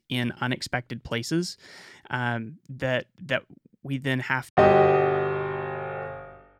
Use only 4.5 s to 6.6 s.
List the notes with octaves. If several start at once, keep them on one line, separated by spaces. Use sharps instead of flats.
G1 B2 F#4 G4 D#5